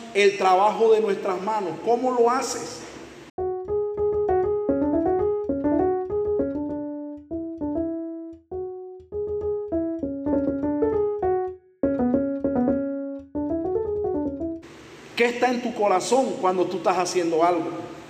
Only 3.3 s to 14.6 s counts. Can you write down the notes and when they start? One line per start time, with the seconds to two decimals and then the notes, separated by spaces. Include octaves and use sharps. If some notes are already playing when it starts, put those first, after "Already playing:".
3.38 F#4
3.68 G#4
3.97 G#4
4.13 G#4
4.29 F#4
4.44 G#4
4.69 C#4
4.81 D4
4.93 E4
5.06 F#4
5.19 G#4
5.49 C#4
5.64 D4
5.71 E4
5.79 F#4
6.10 G#4
6.25 G#4
6.39 C#4
6.55 D4
6.69 D4
7.31 E4
7.61 D4
7.75 E4
8.51 F#4
9.12 G#4
9.27 G#4
9.41 G#4
9.72 E4
10.03 C#4
10.26 D4
10.33 C#4
10.47 C#4
10.63 D4
10.82 A4
10.92 G#4
11.22 F#4
11.83 C#4
11.99 B3
12.14 C#4
12.44 C#4
12.56 B3
12.68 C#4
13.35 D4
13.50 E4
13.64 F#4
13.75 A4
13.85 G#4
13.95 G#4
14.04 F#4
14.14 D4
14.25 C#4
14.40 E4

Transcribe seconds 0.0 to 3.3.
el trabajo de nuestras manos. ¿Cómo lo haces?